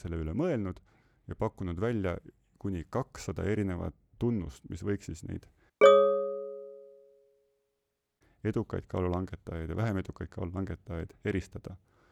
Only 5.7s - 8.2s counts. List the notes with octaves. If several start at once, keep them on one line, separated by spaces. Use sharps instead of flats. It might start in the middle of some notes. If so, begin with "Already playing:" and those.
G#4 C#5 D#6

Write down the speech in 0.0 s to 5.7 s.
selle üle mõelnud ja pakkunud välja kuni kakssada erinevat tunnust, mis võiks siis neid